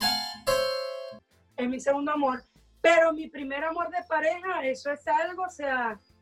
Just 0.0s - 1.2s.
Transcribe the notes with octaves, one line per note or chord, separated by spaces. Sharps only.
F5 F#5 G#5 A5 B5 C6
C5 C#5 E5 C6